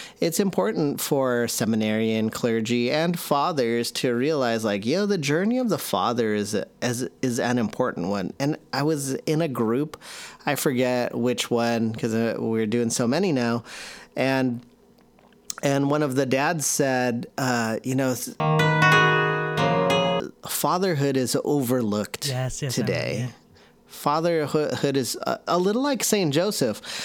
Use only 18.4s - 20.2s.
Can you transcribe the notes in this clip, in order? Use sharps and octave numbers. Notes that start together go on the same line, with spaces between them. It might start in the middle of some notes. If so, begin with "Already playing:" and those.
Already playing: D#3 A#3
B4
F#4
G#4
C#3 F3 A#3
G#4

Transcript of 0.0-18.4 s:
it's important for seminarian clergy and fathers to realize, like, yo, the journey of the father is is is an important one. And I was in a group, I forget which one because uh, we're doing so many now, and and one of the dads said, uh, you know,